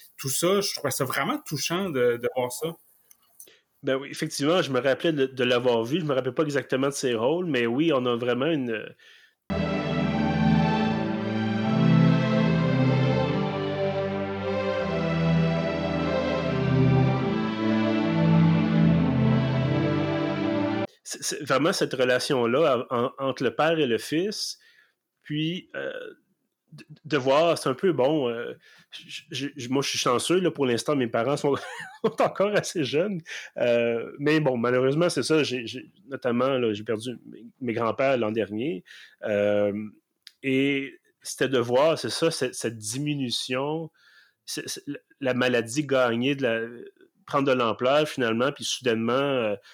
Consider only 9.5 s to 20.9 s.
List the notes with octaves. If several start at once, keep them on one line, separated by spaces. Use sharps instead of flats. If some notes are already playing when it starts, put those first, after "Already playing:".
Already playing: E2 D3 G3 E5
E2 D3 A3 G5
A5
A2 G3
G5
C3 E3 A3 E5
C5
E2 C3 G3 C5
A4
G2 D3 G3 D4
G2 G3
C5
E2 E3 G3 E5
E2 D3 G3 E5
C5
E2 C3 G3 G4
A2 A3 E4
D4
G2 E3 A3 D4
E2 C3 A3
E4
G2 D3 G3 E4
E4
A2 G3 D4